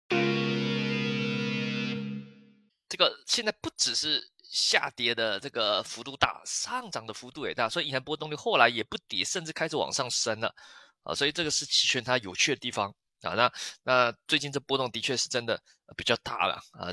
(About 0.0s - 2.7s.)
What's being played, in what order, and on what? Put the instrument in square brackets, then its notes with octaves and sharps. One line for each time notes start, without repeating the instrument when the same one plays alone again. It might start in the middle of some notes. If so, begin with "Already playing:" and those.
[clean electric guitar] C#2 [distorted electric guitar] B2 [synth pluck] F4 [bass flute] A#4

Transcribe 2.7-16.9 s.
这个现在不只是下跌的这个幅度大，上涨的幅度也大，所以银行波动率后来也不跌，甚至开始往上升了啊！所以这个是期权它有趣的地方啊。那那最近这波动的确是真的比较大了啊。